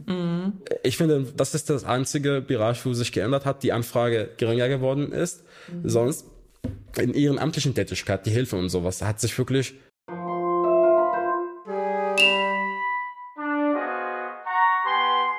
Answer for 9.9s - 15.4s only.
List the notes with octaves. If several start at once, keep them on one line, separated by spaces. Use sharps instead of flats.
F3
C6
E5
F4
B5
C5
G3 G#4
B5 E7 F7
D4
B3 F#4 G#4 C5 D#5 F5
F#5 A#5 C#6
B3 G4 B4 G#5 C6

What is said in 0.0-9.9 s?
Mhm. Ich finde, das ist das einzige Bereich, wo sich geändert hat, die Anfrage geringer geworden ist. Sonst in ihren amtlichen Tätigkeit, die Hilfe und sowas, hat sich wirklich